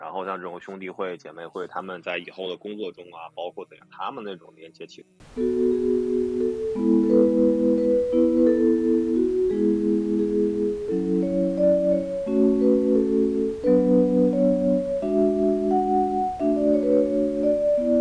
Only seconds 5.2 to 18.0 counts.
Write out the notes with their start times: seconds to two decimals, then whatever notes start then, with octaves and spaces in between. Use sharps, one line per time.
5.36 B3 F#4 A4
5.71 G#4
6.40 A4
6.75 G#3 B3 E4
7.04 A4
7.10 B4
7.78 B4
8.13 B3 E4
8.37 B4
8.47 A4
9.16 F#4
9.50 G#3 B3 E4 G#4
10.19 G#4
10.88 F#3 C#4 E4 A4
11.23 C#5
11.58 D5
11.91 C#5
12.26 A3 C#4 F#4
12.61 B4
12.95 A4
13.63 F#3 B3 D4 B4
14.33 C#5
15.02 G#3 D4 F#4 E5
15.71 F#5
16.40 A3 D4 F#4 E5
16.56 D5
16.73 C#5
16.83 B4
16.92 C#5
17.43 D5
17.78 B3 E4